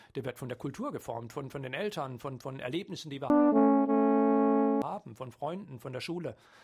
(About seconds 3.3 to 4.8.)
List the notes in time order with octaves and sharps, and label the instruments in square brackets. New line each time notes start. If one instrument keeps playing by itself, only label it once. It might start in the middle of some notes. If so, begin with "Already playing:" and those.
Already playing: [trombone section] B3 D4
A3 C#4
A3 C#4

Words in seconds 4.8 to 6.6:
haben, von Freunden, von der Schule.